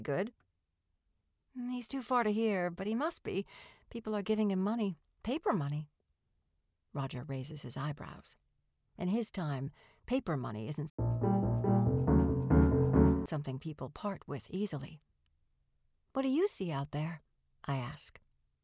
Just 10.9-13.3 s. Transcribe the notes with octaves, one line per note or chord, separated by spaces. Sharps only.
A#1
A#2 G3
A#1
A#2 G3
F1
D#2 C#3 F#3 A3
F1
D#2 C#3 F#3 A3
F1
D#2 C#3 F#3 A3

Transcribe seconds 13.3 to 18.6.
something people part with easily. What do you see out there? I ask.